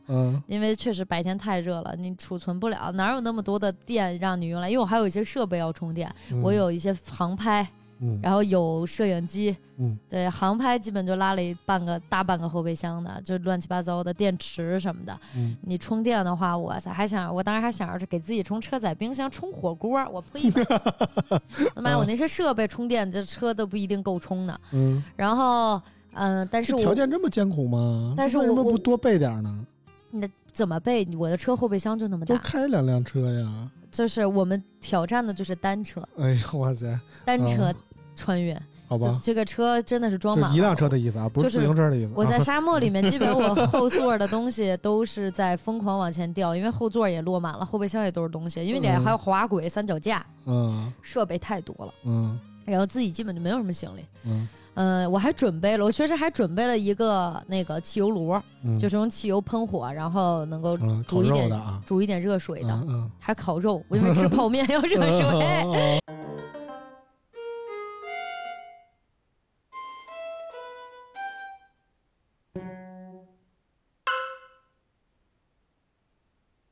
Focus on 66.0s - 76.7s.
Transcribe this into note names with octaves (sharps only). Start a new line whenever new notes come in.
D#3
D2
A#4
D4
C4
A#4
G#4
F5 F#5
C6
E5
B4
G5
F#3
C5 E6 F#6